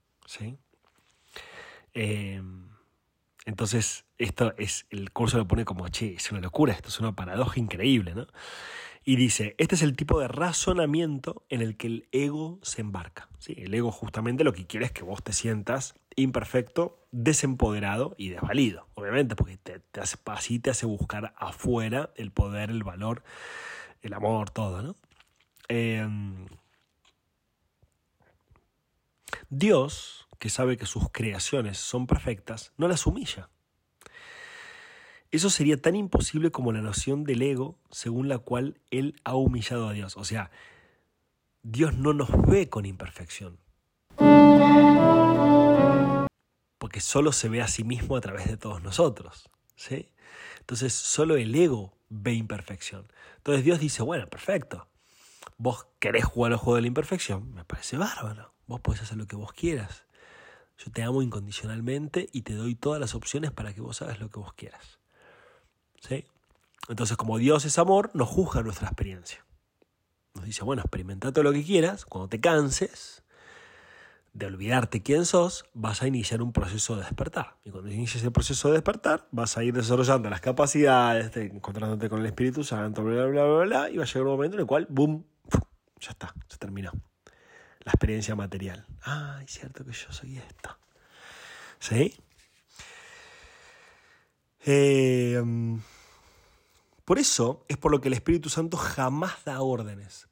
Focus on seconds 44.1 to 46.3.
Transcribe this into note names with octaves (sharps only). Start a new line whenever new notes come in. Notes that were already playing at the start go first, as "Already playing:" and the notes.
F#1 E2 D3 G#3 C#4 D4
D4
E1 E2 B2 E4
D4
C#3 F#3 B3 C#4 D4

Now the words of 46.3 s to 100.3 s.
porque solo se ve a sí mismo a través de todos nosotros. ¿sí? Entonces, solo el ego ve imperfección. Entonces Dios dice, bueno, perfecto. Vos querés jugar al juego de la imperfección, me parece bárbaro. Vos podés hacer lo que vos quieras. Yo te amo incondicionalmente y te doy todas las opciones para que vos hagas lo que vos quieras. ¿Sí? Entonces, como Dios es amor, nos juzga nuestra experiencia. Nos dice, bueno, experimenta todo lo que quieras, cuando te canses de olvidarte quién sos, vas a iniciar un proceso de despertar. Y cuando inicies el proceso de despertar, vas a ir desarrollando las capacidades, encontrándote con el Espíritu Santo, bla, bla, bla, bla, y va a llegar un momento en el cual, ¡boom!, ya está, se terminó. La experiencia material. Ah, es cierto que yo soy esto. ¿Sí? Eh, por eso es por lo que el Espíritu Santo jamás da órdenes.